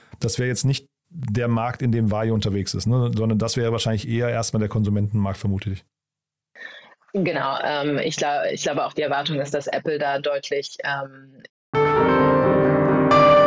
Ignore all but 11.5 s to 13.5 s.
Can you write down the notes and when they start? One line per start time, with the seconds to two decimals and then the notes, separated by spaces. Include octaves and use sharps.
11.74 G1 A4
11.85 A4
11.96 F2 D#3 G3 A#4
12.09 C5
12.19 G1
12.42 F2 D#3 G3
12.65 G1
12.88 F2 D#3 G3
13.11 G1 D5